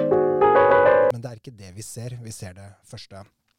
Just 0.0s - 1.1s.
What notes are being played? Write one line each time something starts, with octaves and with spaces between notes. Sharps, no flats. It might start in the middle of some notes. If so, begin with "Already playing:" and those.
Already playing: D#3 G#3 B3 C5 D5
F#4 G#4
G#4 A#4
B4 C#5
B4 C#5
C5 D5